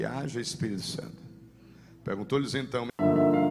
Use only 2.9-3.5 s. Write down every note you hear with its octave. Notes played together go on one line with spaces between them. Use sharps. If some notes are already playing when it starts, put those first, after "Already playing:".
G2 D3 F3 A#3 D#4 E5
E5
F5